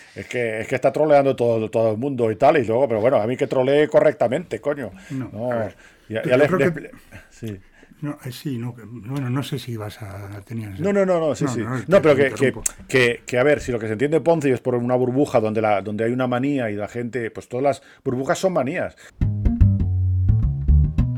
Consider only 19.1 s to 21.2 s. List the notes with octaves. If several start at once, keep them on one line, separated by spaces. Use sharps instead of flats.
G#2
A#3
G2
F#2
A2
C#2
D2
D#2
B2